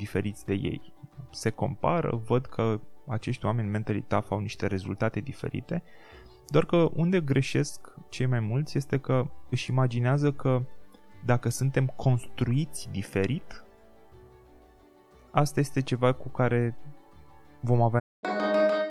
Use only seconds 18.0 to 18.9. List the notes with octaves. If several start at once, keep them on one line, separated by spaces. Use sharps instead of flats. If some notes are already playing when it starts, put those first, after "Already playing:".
G#3 F#4
D#4
D#4
D#4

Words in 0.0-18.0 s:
diferiți de ei. Se compară, văd că acești oameni mentally tough au niște rezultate diferite, doar că unde greșesc cei mai mulți este că își imaginează că dacă suntem construiți diferit, asta este ceva cu care vom avea